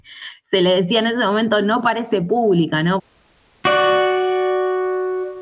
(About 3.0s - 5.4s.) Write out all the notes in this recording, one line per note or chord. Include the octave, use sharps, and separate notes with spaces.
F#4 D5